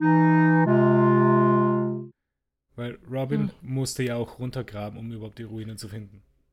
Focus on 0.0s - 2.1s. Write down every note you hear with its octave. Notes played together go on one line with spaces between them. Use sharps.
E3 D#4
C3 G#3 F4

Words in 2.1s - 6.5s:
Weil Robin hm. musste ja auch runtergraben, um überhaupt die Ruinen zu finden.